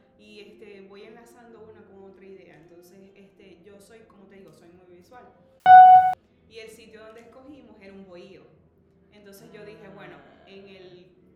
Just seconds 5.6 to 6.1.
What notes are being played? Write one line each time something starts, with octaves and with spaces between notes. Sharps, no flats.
F#5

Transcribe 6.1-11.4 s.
y el sitio donde escogimos era un bohío, entonces yo dije, bueno, en el